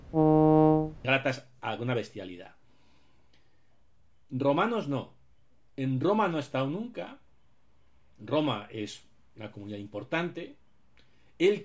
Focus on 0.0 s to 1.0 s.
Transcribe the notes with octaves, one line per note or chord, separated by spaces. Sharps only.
D#3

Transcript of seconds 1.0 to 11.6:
Gratas alguna bestialidad. Romanos no. En Roma no ha estado nunca. Roma es una comunidad importante. Él